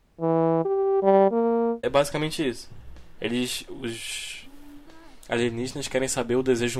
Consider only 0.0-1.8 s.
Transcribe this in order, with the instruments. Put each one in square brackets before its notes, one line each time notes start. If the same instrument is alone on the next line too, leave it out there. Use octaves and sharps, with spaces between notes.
[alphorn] E3
G4
G3
A#3